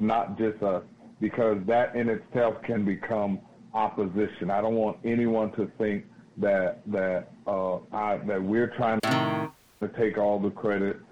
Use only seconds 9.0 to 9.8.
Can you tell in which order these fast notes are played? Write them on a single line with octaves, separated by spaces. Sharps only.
A2 C3 D#3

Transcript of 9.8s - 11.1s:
to take all the credit.